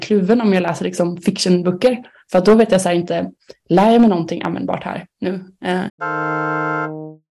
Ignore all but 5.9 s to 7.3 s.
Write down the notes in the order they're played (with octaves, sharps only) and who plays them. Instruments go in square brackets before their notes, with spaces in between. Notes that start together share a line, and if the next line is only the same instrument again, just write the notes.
[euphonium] D#3 [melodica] A4 C5 F5